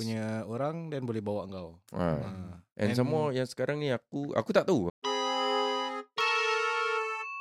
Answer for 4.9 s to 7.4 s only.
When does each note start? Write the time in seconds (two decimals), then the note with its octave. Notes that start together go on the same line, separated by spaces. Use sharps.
5.05 C4 G#4 B5
6.18 A4 A#4 C#6 E7